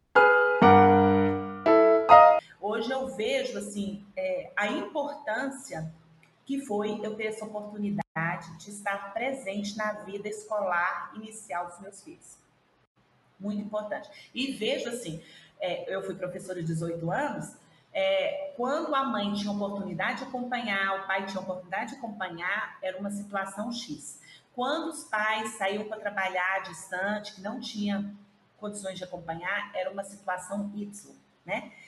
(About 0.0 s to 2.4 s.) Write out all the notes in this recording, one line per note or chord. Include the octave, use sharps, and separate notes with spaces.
G#4 B4 F6
G2 A#4 F#5 D6
E4 A4
D#5 F5 A#5 D#6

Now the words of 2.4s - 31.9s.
Hoje eu vejo assim é, a importância que foi eu ter essa oportunidade de estar presente na vida escolar inicial dos meus filhos. Muito importante. E vejo assim, é, eu fui professora de 18 anos, é, quando a mãe tinha oportunidade de acompanhar, o pai tinha oportunidade de acompanhar, era uma situação X. Quando os pais saíam para trabalhar distante, que não tinha condições de acompanhar, era uma situação Y, né?